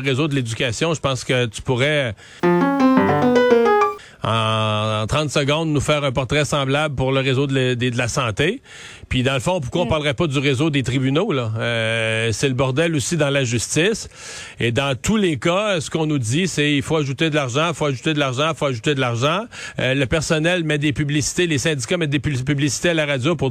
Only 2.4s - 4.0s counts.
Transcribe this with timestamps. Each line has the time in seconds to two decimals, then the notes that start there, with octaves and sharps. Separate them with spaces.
2.43 F3
2.61 C#4
2.80 C4
2.97 G2
3.09 D3
3.22 B3
3.36 B4
3.50 A#3
3.65 G#4
3.81 D6